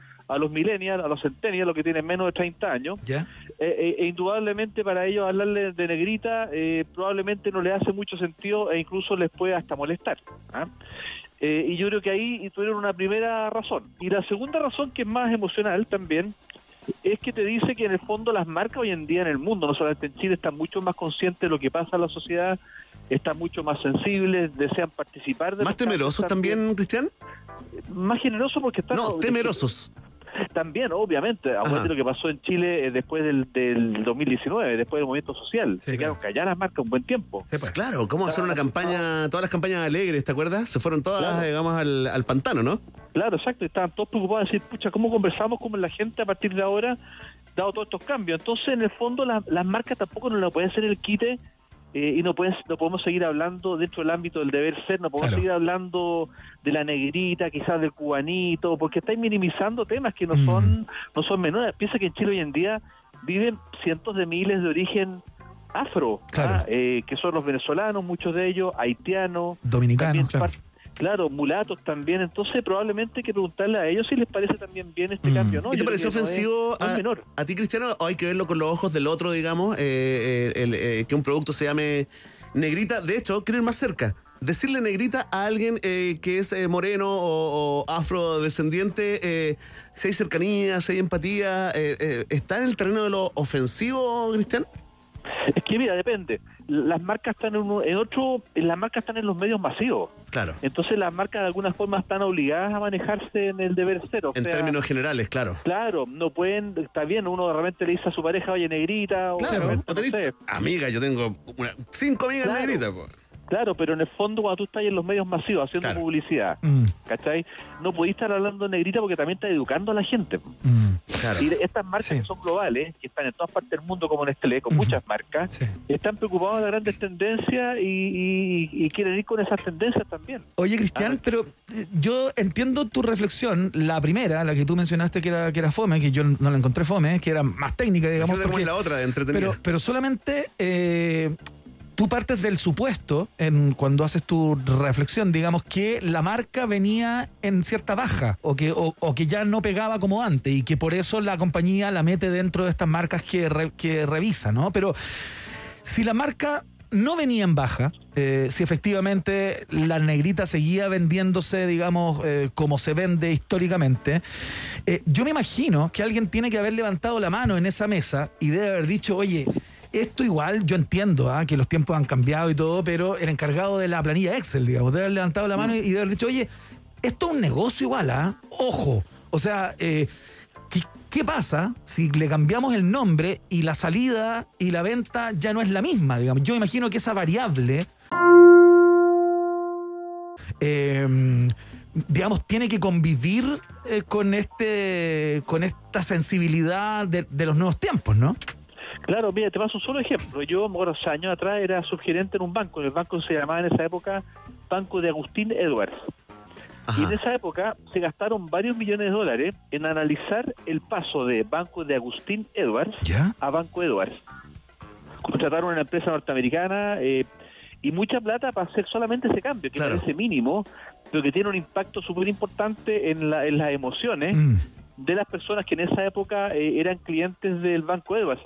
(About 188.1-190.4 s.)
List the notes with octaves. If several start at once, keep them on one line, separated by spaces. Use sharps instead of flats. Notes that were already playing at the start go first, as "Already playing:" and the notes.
F4 C6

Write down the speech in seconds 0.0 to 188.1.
a los millennials, a los centennials, los que tienen menos de 30 años. ¿Ya? Eh, eh, e indudablemente para ellos hablarle de negrita eh, probablemente no les hace mucho sentido e incluso les puede hasta molestar. ¿ah? Eh, y yo creo que ahí tuvieron una primera razón. Y la segunda razón, que es más emocional también, es que te dice que en el fondo las marcas hoy en día en el mundo, no solamente en Chile, están mucho más conscientes de lo que pasa en la sociedad, están mucho más sensibles, desean participar de ¿Más temerosos también, Cristian? Más generosos porque están... No, temerosos. También, obviamente. Acuérdate lo que pasó en Chile eh, después del, del 2019, después del movimiento social. Se quedaron calladas las marcas un buen tiempo. Pues claro, ¿cómo hacer una campaña, todas las campañas alegres, ¿te acuerdas? Se fueron todas, Claro. digamos, al, al pantano, ¿no? Claro, exacto. Estaban todos preocupados de decir, pucha, ¿cómo conversamos con la gente a partir de ahora, dado todos estos cambios? Entonces, en el fondo, las- las marcas tampoco nos la pueden hacer el quite eh, y no, pueden, no podemos seguir hablando dentro del ámbito del deber ser, no podemos Claro. seguir hablando de la negrita, quizás del cubanito, porque estáis minimizando temas que no Mm. son no son menores. Piensa que en Chile hoy en día viven cientos de miles de origen afro, ¿ah? Eh, que son los venezolanos, muchos de ellos, haitianos, Dominicanos, claro. Claro, mulatos también. Entonces, probablemente hay que preguntarle a ellos si les parece también bien este cambio, ¿no? ¿Y te pareció no es- ofensivo no es a, menor. a ti, Cristiano, o hay que verlo con los ojos del otro, digamos, eh, eh, el, eh, que un producto se llame negrita? De hecho, quiero ir más cerca. Decirle negrita a alguien eh, que es eh, moreno o, o afrodescendiente, eh, si hay cercanía, si hay empatía, eh, eh, ¿está en el terreno de lo ofensivo, Cristian? Es que mira, depende. Las marcas están en, uno- en otro, las marcas están en los medios masivos. Claro. Entonces las marcas de alguna forma están obligadas a manejarse en el deber ser. o En sea, términos generales, claro. Claro, no pueden, está bien, uno de repente le dice a su pareja, oye, negrita, o de Claro, repente, o no tenés- sé. Amiga, yo tengo una- cinco amigas Claro. negritas. po. Claro, pero en el fondo cuando tú estás en los medios masivos haciendo publicidad, Mm. ¿cachai? No podís estar hablando negrita porque también estás educando a la gente. Y estas marcas que son globales, que están en todas partes del mundo como Nestlé, con muchas marcas, están preocupados de las grandes tendencias y, y- y quieren ir con esas tendencias también. Oye, Cristian, pero eh, yo entiendo tu reflexión. La primera, la que tú mencionaste que era, que era fome, que yo no la encontré fome, que era más técnica, digamos. Es la otra, entretenida. Pero, pero solamente eh, tú partes del supuesto, en, cuando haces tu reflexión, digamos, que la marca venía en cierta baja o que, o, o que ya no pegaba como antes y que por eso la compañía la mete dentro de estas marcas que, re- que revisa, ¿no? Pero si la marca no venía en baja, eh, si efectivamente la negrita seguía vendiéndose, digamos, eh, como se vende históricamente, eh, yo me imagino que alguien tiene que haber levantado la mano en esa mesa y debe haber dicho, oye, esto igual, yo entiendo ah, que los tiempos han cambiado y todo, pero el encargado de la planilla Excel, digamos, debe haber levantado la mano y debe haber dicho, oye, esto es un negocio igual, ¿ah? Ojo. O sea, eh, ¿qué, pasa si le cambiamos el nombre y la salida y la venta ya no es la misma? Digamos, yo imagino que esa variable,